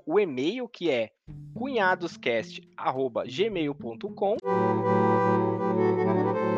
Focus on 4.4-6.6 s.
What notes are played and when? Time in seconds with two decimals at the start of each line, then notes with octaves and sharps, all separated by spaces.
4.45 A2 F#3 G4 B4
4.83 A2 F#3 G4 B4
5.20 A2 F#3
5.58 A2 F#3 G4 B4
5.77 F#4 A4
5.95 A2 F#4 A4
5.99 F#3
6.05 E4 G4
6.14 D4 F#4
6.24 G4 B4
6.33 A2 F#3 A4 C5